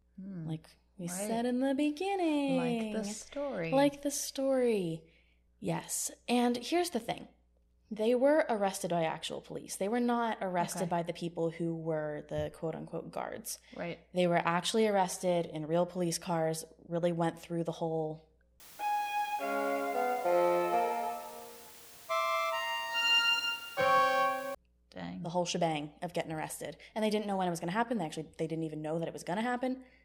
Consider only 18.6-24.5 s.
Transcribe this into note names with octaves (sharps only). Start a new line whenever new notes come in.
G#5
G#3 C#4 F5
B3 F5
F3 A4 D#5
A#3
E5 C6 D6
A#5
F6
C4 C5 C#5 G5 C#6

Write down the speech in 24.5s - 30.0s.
Dang. the whole shebang of getting arrested. And they didn't know when it was going to happen. They actually they didn't even know that it was going to happen.